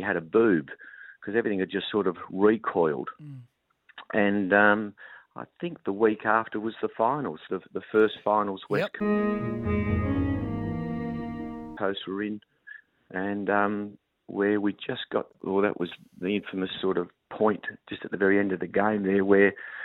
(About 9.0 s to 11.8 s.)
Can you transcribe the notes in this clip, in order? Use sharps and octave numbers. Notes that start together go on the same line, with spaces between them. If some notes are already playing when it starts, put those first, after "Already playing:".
Already playing: G#3 E4
A#3
A#2
G#1 G#3
G#1
C#4
G#1
E3 A#3
E3
F#2
D#3
D#4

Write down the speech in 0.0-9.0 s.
had a boob because everything had just sort of recoiled. Mm. And um, I think the week after was the finals, the, the first finals West yep.